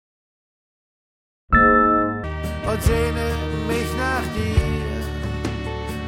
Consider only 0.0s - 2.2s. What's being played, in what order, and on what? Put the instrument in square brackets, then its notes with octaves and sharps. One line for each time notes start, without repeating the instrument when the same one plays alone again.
[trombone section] G#2 [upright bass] A#3 [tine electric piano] E6 A6